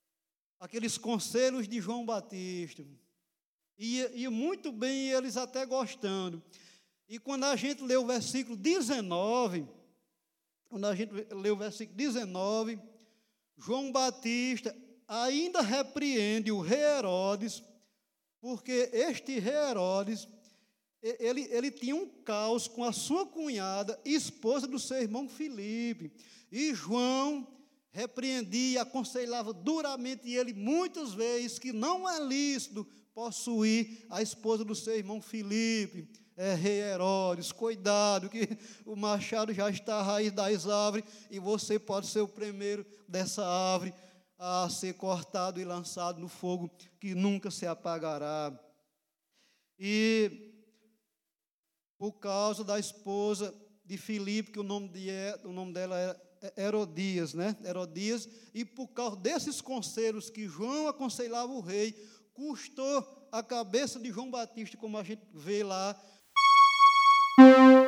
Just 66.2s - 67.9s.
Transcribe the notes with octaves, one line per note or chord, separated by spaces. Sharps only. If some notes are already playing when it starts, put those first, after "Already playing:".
C#6
C4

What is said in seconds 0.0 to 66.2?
aqueles conselhos de João Batista, e, e muito bem eles até gostando. E quando a gente lê o versículo 19, quando a gente lê o versículo 19, João Batista ainda repreende o rei Herodes, porque este rei Herodes, ele, ele tinha um caos com a sua cunhada, esposa do seu irmão Filipe. E João repreendia, aconselhava duramente ele muitas vezes que não é lícito possuir a esposa do seu irmão Filipe, é rei Herodes, cuidado que o machado já está à raiz das árvores e você pode ser o primeiro dessa árvore a ser cortado e lançado no fogo que nunca se apagará. E por causa da esposa de Filipe, que o nome, de, o nome dela era Herodias, né? Herodias, e por causa desses conselhos que João aconselhava o rei, custou a cabeça de João Batista, como a gente vê lá,